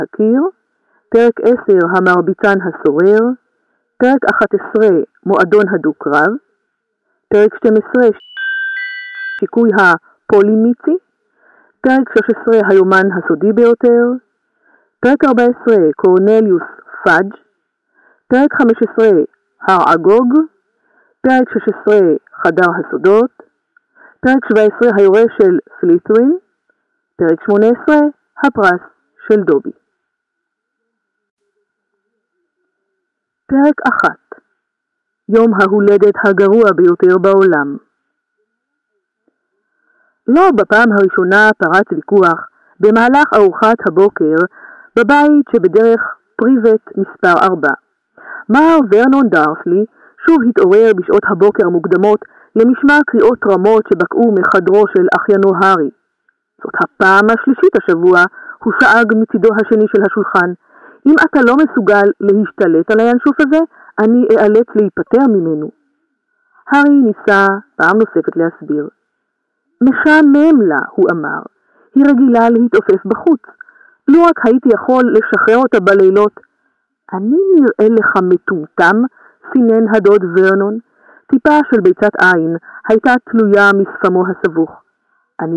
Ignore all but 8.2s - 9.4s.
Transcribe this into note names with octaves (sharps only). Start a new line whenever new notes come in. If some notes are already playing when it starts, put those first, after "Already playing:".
Already playing: F#7
G6
B6
G6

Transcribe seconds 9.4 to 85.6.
שיקוי הפולימיצי פרק 13 היומן הסודי ביותר. פרק 14 קורנליוס פאג' פרק 15 אראגוג פרק 16 חדר הסודות. פרק 17 היורש של סליטרין. פרק 18 הפרס של דובי. פרק 1 יום ההולדת הגרוע ביותר בעולם לא בפעם הראשונה פרץ ויכוח במהלך ארוחת הבוקר בבית שבדרך פריבט מספר 4. מר ורנון דרסלי שוב התעורר בשעות הבוקר המוקדמות למשמע קריאות רמות שבקעו מחדרו של אחיינו הארי. זאת הפעם השלישית השבוע, הוא שאג מצידו השני של השולחן. אם אתה לא מסוגל להשתלט על הינשוף הזה, אני אאלץ להיפטר ממנו. הארי ניסה פעם נוספת להסביר. משעמם לה, הוא אמר. היא רגילה להתעופף בחוץ. לו רק הייתי יכול לשחרר אותה בלילות. אני נראה לך מטומטם? סינן הדוד ורנון. טיפה של ביצת עין הייתה תלויה משפמו הסבוך. אני